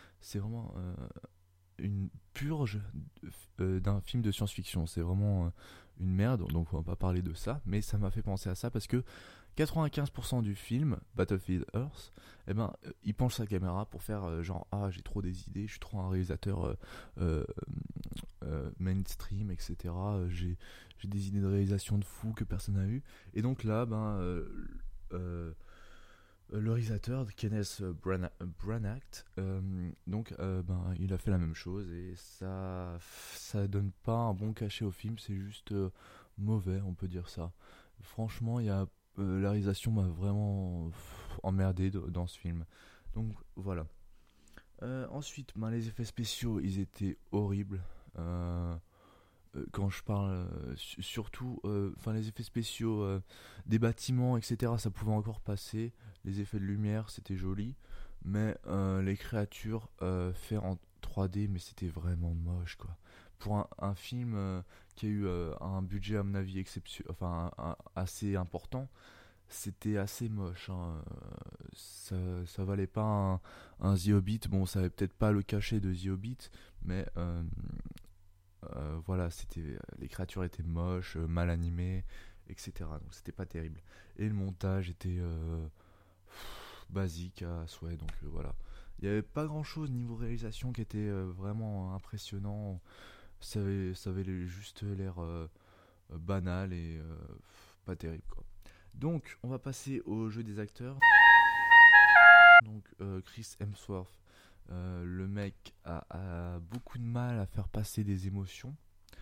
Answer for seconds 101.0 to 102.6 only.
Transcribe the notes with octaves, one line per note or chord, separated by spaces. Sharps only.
A#5
G#5
A#5
A#5
G#5
G#5
F5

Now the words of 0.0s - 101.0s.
C'est vraiment une purge euh, d'un film de science-fiction. C'est vraiment euh, une merde, donc on va pas parler de ça, mais ça m'a fait penser à ça parce que 95% du film, Battlefield Earth, eh ben, euh, il penche sa caméra pour faire genre Ah, j'ai trop des idées, je suis trop un réalisateur mainstream, etc. J'ai des idées de réalisation de fou que personne n'a eu. Et donc là, ben. Le réalisateur Kenneth Branagh, euh, donc euh, ben il a fait la même chose et ça ça donne pas un bon cachet au film, c'est juste mauvais, on peut dire ça. Franchement, il y a la réalisation m'a vraiment emmerdé dans ce film. Donc voilà. ensuite, ben, les effets spéciaux, ils étaient horribles. Euh, quand je parle euh, surtout euh, enfin les effets spéciaux des bâtiments etc ça pouvait encore passer les effets de lumière c'était joli mais les créatures faire en 3D mais c'était vraiment moche quoi pour un, film qui a eu un budget à mon avis exceptionnel enfin assez important c'était assez moche. Hein. Ça, valait pas un, un The Hobbit. Bon, ça avait peut-être pas le cachet de The Hobbit, mais voilà, c'était les créatures étaient moches, euh, mal animées, etc. Donc c'était pas terrible. Et le montage était euh, basique à souhait. Donc voilà, il n'y avait pas grand chose niveau réalisation qui était vraiment impressionnant. Ça avait, juste l'air banal et pas terrible. Donc on va passer au jeu des acteurs.